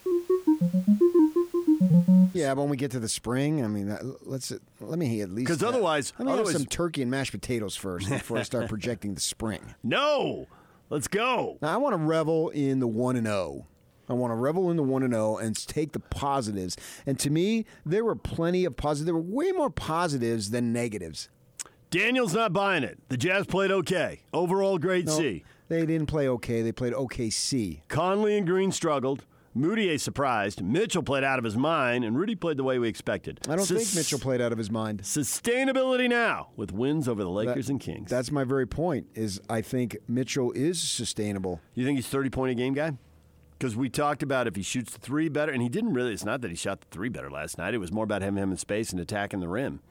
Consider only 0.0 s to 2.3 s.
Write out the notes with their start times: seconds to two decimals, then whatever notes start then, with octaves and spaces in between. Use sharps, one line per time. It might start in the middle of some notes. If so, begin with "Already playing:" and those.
0.06 F#4
0.11 F4
0.29 F#4
0.47 D#4
0.61 F3
0.73 F#3
0.87 G#3
1.01 F4
1.14 F4
1.19 D#4
1.36 F4
1.54 F4
1.67 D#4
1.80 F#3
1.90 D#3
1.94 F3
2.08 F#3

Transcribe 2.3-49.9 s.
Uh, yeah, but when we get to the spring, I mean, let's let me at least because otherwise- let me have otherwise- some turkey and mashed potatoes first before I start projecting the spring. No, let's go. Now I want to revel in the one and zero. I want to revel in the one and zero and take the positives. And to me, there were plenty of positives. There were way more positives than negatives. Daniel's not buying it. The Jazz played okay. Overall, grade No, C. They didn't play okay. They played OKC. Conley and Green struggled. Mudiay surprised. Mitchell played out of his mind, and Rudy played the way we expected. I don't Sus- think Mitchell played out of his mind. Sustainability now with wins over the Lakers That- and Kings. That's my very point. Is I think Mitchell is sustainable. you think he's thirty point a game guy? Because we talked about if he shoots the three better, and he didn't really. It's not that he shot the three better last night. It was more about having him in space and attacking the rim.